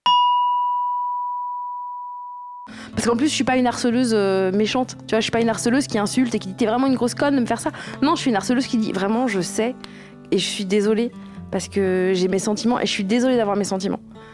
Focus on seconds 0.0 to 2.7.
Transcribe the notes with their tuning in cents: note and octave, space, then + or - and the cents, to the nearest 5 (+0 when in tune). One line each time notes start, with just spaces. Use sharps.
B5 -10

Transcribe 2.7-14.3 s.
Parce qu'en plus, je suis pas une harceleuse euh, méchante. Tu vois, je suis pas une harceleuse qui insulte et qui dit t'es vraiment une grosse conne de me faire ça. Non, je suis une harceleuse qui dit vraiment je sais et je suis désolée parce que j'ai mes sentiments et je suis désolée d'avoir mes sentiments.